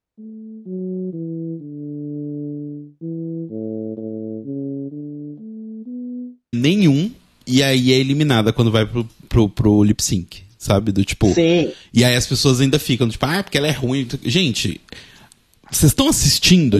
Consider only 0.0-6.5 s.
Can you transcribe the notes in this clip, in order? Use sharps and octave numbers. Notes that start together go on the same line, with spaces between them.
A3
F#3
E3
D3
E3
A2
A2
C#3
D3
A3
B3